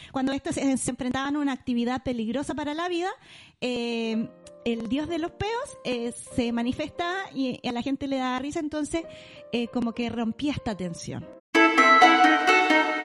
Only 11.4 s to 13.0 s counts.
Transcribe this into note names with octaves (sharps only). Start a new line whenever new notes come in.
E4 A4
C4 E5
E4 A4 F#5
D#4
F#4 A4
D#4